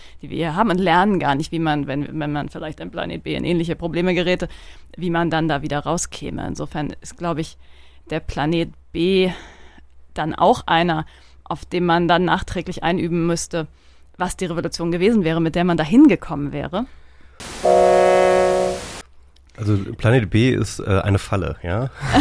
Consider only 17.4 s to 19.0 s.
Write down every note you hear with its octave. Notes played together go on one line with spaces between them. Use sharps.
F#3 B4 D#5 F5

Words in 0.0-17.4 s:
die wir hier haben und lernen gar nicht, wie man, wenn, wenn man vielleicht ein Planet B in ähnliche Probleme geräte, wie man dann da wieder rauskäme. Insofern ist, glaube ich, der Planet B dann auch einer, auf dem man dann nachträglich einüben müsste, was die Revolution gewesen wäre, mit der man da hingekommen wäre.